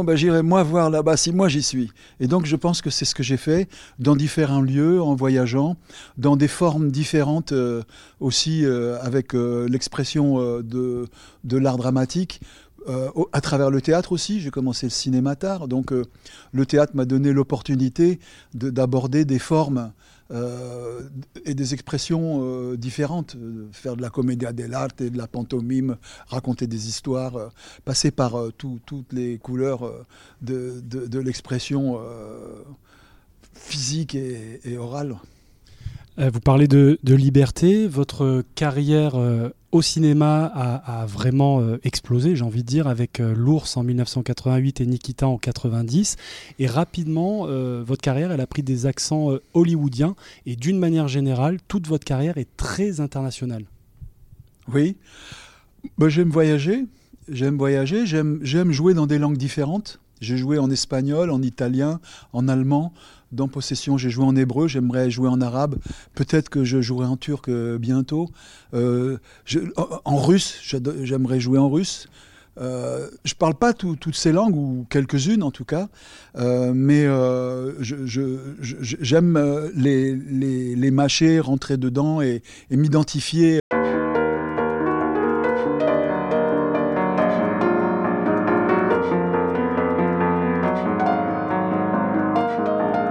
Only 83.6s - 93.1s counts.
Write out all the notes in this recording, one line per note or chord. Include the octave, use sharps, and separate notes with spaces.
D#2 B4
D#3
D#2 A#4
A#3
D#2 A#4
D#3
F#4
D#2
G#4
A#3
A#3 B4
D3
D#5
D#2 D5
F#3
A#3 D#5
D3
D#2 D5
F#3
A#1 D#5
G#2
A#1 F4
F#3
A#1
G#2 D#4
A#1 F4
F#3 F#4
F2 A#4
F3
F2 A#4
B3
F2 B4
F3
F2
B3
F#3 D#5
G#2
F#5
G#1 F5
D#3
F#3
G#2
G#1
D#3
A#3 F5
G#2
D#5
A#1
F5